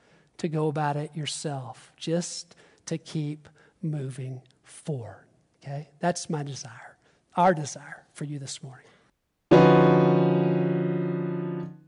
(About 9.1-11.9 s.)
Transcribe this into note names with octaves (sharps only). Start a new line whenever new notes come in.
D3 F3 C#4 D#4 F#4 B4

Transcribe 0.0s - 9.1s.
to go about it yourself, just to keep moving forward. Okay? That's my desire, our desire for you this morning.